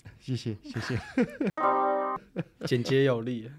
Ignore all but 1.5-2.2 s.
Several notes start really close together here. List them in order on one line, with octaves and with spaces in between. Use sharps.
D#4 C4 G3